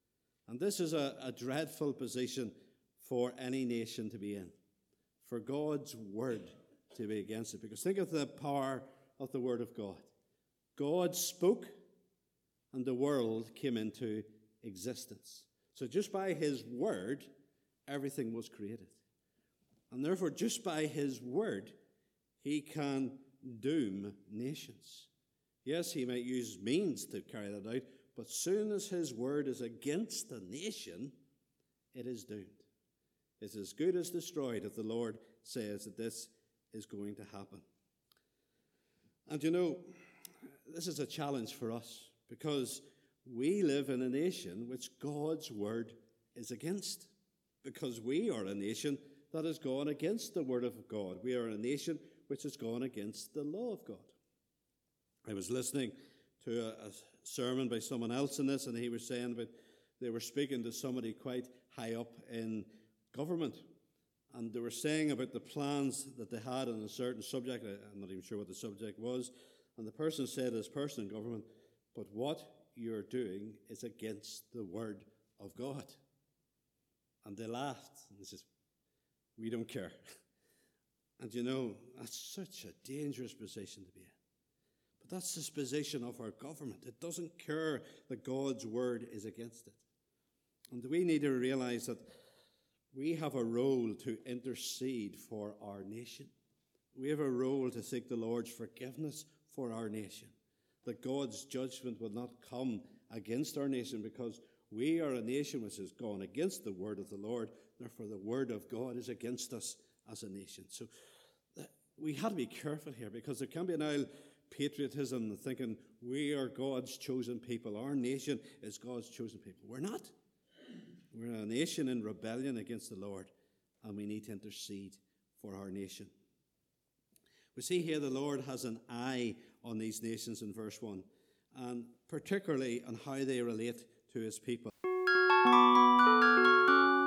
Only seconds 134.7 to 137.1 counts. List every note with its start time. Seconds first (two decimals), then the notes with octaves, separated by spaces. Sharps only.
134.84 F#4
135.07 F6 G#6
135.15 F#4
135.30 A5 C#6
135.45 B3 C#6
135.53 B5 D6
135.75 B3 B5 D6
135.99 D6 F#6
136.07 A4
136.22 F6 G#6
136.37 F#4
136.45 C#6 F6
136.68 C#4 D6 F#6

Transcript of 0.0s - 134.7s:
And this is a, a dreadful position for any nation to be in. For God's word to be against it. Because think of the power of the Word of God. God spoke, and the world came into existence. So just by His Word, everything was created. And therefore, just by His Word, He can doom nations. Yes, He might use means to carry that out, but soon as His Word is against a nation, it is doomed. It's as good as destroyed if the Lord says that this is going to happen. And you know, this is a challenge for us because we live in a nation which God's word is against. Because we are a nation that has gone against the word of God. We are a nation which has gone against the law of God. I was listening to a, a sermon by someone else in this, and he was saying that they were speaking to somebody quite high up in government and they were saying about the plans that they had on a certain subject. I'm not even sure what the subject was. And the person said, as person in government, but what you're doing is against the word of God. And they laughed and they said, We don't care. And you know, that's such a dangerous position to be in. But that's the position of our government. It doesn't care that God's word is against it. And we need to realize that we have a role to intercede for our nation. We have a role to seek the Lord's forgiveness for our nation. That God's judgment will not come against our nation because we are a nation which has gone against the word of the Lord. Therefore, the word of God is against us as a nation. So uh, we have to be careful here because there can be an old patriotism thinking we are God's chosen people. Our nation is God's chosen people. We're not. We're a nation in rebellion against the Lord, and we need to intercede for our nation. We see here the Lord has an eye on these nations in verse 1, and particularly on how they relate to his people.